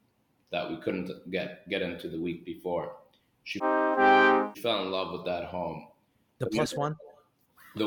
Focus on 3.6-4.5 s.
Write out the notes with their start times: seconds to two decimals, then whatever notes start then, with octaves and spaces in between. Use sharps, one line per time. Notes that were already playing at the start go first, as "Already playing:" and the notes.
Already playing: C4 D#4 G4
3.96 G#3 C4 D#4 G4 G5